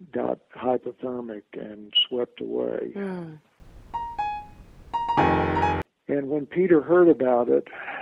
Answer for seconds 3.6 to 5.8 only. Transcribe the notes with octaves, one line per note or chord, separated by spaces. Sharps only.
A#5
G#5
A#5
A#5
F1 F2 D#3 G#5
A#5
G#5